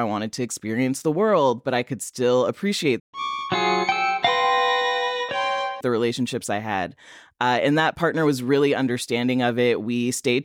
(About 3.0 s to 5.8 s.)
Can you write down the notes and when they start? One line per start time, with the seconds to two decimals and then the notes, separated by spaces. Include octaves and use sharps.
3.15 C#6 D6
3.52 F#3 F4 G#4 C#7
3.89 G5 E6
4.24 B4 F5 G5 C6 A#6
5.31 C#5 G5 C6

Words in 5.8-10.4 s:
the relationships i had uh, and that partner was really understanding of it. We stayed